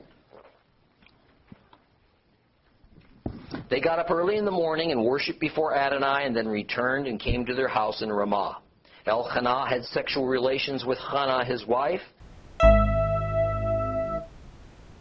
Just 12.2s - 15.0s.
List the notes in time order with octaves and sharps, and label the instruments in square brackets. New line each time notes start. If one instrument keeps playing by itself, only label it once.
[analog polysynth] G#1 E5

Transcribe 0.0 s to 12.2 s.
They got up early in the morning and worshipped before Adonai and then returned and came to their house in Ramah. Elkanah had sexual relations with Hannah, his wife,